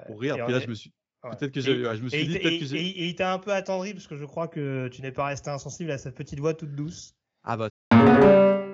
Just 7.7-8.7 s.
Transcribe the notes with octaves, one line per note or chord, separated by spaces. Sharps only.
A#2
C#3
B3
C#3
G3